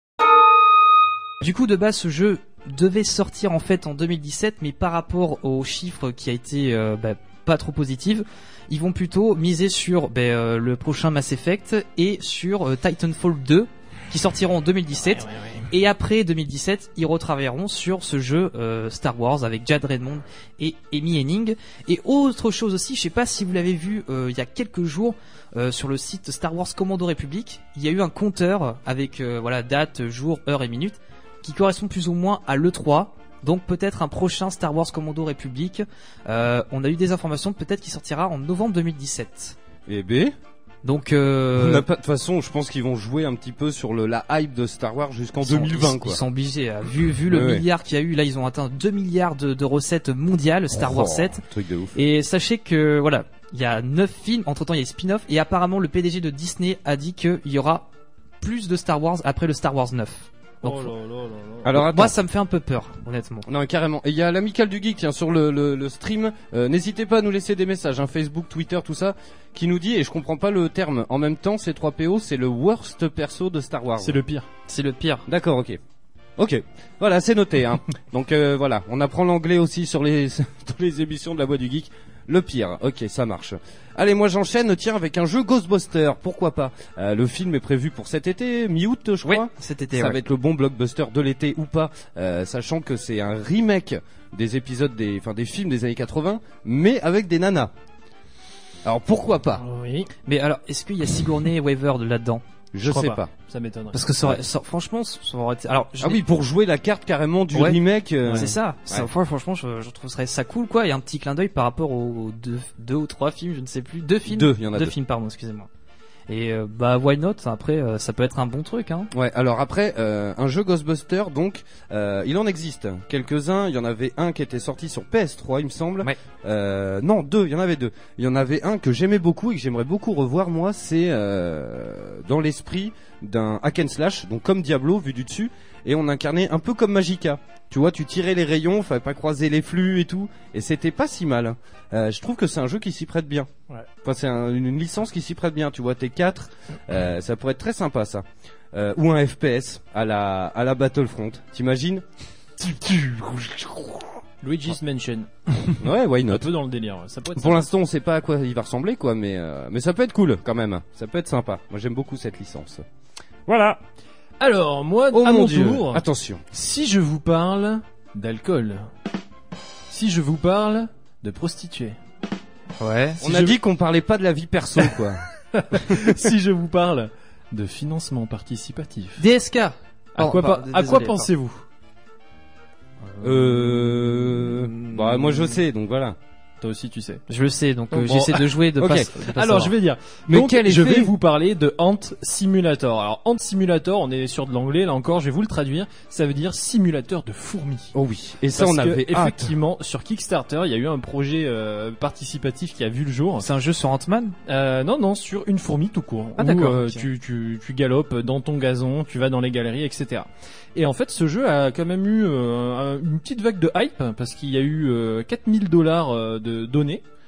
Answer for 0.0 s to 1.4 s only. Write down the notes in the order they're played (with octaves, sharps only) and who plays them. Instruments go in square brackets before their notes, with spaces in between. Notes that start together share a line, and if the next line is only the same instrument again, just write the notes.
[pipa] A4 A#4 [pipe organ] D#6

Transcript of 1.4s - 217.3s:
Du coup, de base, ce jeu devait sortir en fait en 2017, mais par rapport aux chiffres qui a été euh, bah, pas trop positif, ils vont plutôt miser sur bah, euh, le prochain Mass Effect et sur euh, Titanfall 2 qui sortiront en 2017. Ouais, ouais, ouais. Et après 2017, ils retravailleront sur ce jeu euh, Star Wars avec Jad Redmond et Amy Henning. Et autre chose aussi, je sais pas si vous l'avez vu euh, il y a quelques jours euh, sur le site Star Wars Commando République, il y a eu un compteur avec euh, voilà date, jour, heure et minute qui correspond plus ou moins à l'E3. Donc peut-être un prochain Star Wars Commando République. Euh, on a eu des informations peut-être qu'il sortira en novembre 2017. Et B. Donc On euh, de toute façon, je pense qu'ils vont jouer un petit peu sur le la hype de Star Wars jusqu'en Ils sont- 2020 ils, quoi. Ils sont obligés. euh, Vu, vu le Ouais, ouais. milliard qu'il y a eu, là, ils ont atteint 2 milliards de, de recettes mondiales, Star Wars Oh, 7. Truc de ouf. Et sachez que, voilà, il y a 9 films, entre temps il y a les spin-off, et apparemment le PDG de Disney a dit qu'il y aura plus de Star Wars après le Star Wars 9. Donc, Oh là là là là. Alors attends. moi, ça me fait un peu peur, honnêtement. Non, carrément. Et il y a l'amical du geek, tiens, sur le, le, le stream. Euh, N'hésitez pas à nous laisser des messages, hein, Facebook, Twitter, tout ça, qui nous dit, et je comprends pas le terme, en même temps, ces 3 PO, c'est le worst perso de Star Wars. C'est le pire. C'est le pire. D'accord, ok. Ok, voilà, c'est noté. Hein. Donc euh, voilà, on apprend l'anglais aussi sur les sur les émissions de la Voix du Geek. Le pire, ok, ça marche. Allez, moi j'enchaîne, tiens, avec un jeu Ghostbuster, pourquoi pas? Euh, le film est prévu pour cet été, mi-août, je Oui, crois. cet été, ça ouais. va être le bon blockbuster de l'été ou pas, euh, sachant que c'est un remake des épisodes des, enfin des films des années 80, mais avec des nanas. Alors pourquoi pas? Oui. Mais alors, est-ce qu'il y a Sigourney et Weaver de là-dedans? Je sais pas. pas. Ça m'étonnerait. Parce que ça aurait, ça- franchement, ça aurait été... Alors, je Ah oui, pour jouer la carte carrément du Ouais. remake. euh, C'est ça. ça Ouais. franchement, je, je trouverais ça cool, quoi. Il y a un petit clin d'œil par rapport aux deux, deux ou trois films, je ne sais plus. Deux films. Deux, il y en a deux deux. films, pardon, excusez-moi. Et euh, bah why not? Après, euh, ça peut être un bon truc, hein. Ouais, alors après, euh, un jeu Ghostbuster, donc, euh, il en existe quelques-uns. Il y en avait un qui était sorti sur PS3, il me semble. Ouais. Euh, non, deux, il y en avait deux. Il y en avait un que j'aimais beaucoup et que j'aimerais beaucoup revoir, moi, c'est euh, dans l'esprit d'un hack and slash, donc comme Diablo, vu du dessus, et on incarnait un peu comme Magica. Tu vois, tu tirais les rayons, fallait pas croiser les flux et tout, et c'était pas si mal. Euh, je trouve que c'est un jeu qui s'y prête bien. Ouais. Enfin, c'est un- une, une licence qui s'y prête bien. Tu vois, t'es 4 euh, ça pourrait être très sympa ça. Euh, ou un FPS à la à la Battlefront. T'imagines Luigi's Mansion. Ouais, why Un not peu dans le délire. Ça peut être Pour l'instant, on sait pas à quoi il va ressembler quoi, mais euh, mais ça peut être cool quand même. Ça peut être sympa. Moi, j'aime beaucoup cette licence. Voilà. Alors, moi, Oh à mon mon dieu. tour, Attention. si je vous parle d'alcool, si je vous parle de prostituées, Ouais. on a je- dit qu'on parlait pas de la vie perso quoi. si je vous parle de financement participatif, DSK. à Oh, quoi, à quoi pensez-vous? Euh... Bah moi je sais donc voilà. Toi aussi, tu sais. Je le sais, donc euh, Bon. j'essaie de jouer, de Ok. pas. de pas Alors, je vais dire. Mais Donc, quel je effet vais vous parler de Ant Simulator. Alors, Ant Simulator, on est sur de l'anglais, là encore, je vais vous le traduire. Ça veut dire simulateur de fourmis. Oh oui. Et ça Parce on que, avait hâte. effectivement sur Kickstarter, il y a eu un projet euh, participatif qui a vu le jour. C'est un jeu sur Ant-Man? Euh, non, non, sur une fourmi tout court. Ah, d'accord, euh, ok. tu, tu, tu galopes dans ton gazon, tu vas dans les galeries, etc. Et en fait, ce jeu a quand même eu euh, un- une petite vague de hype parce qu'il y a eu euh, 4000 dollars euh, de donnés.